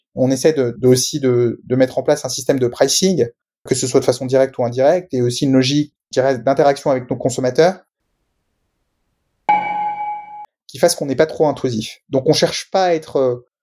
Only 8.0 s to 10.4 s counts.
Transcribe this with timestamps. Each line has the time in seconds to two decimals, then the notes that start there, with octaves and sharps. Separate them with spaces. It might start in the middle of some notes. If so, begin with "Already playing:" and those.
9.49 G#5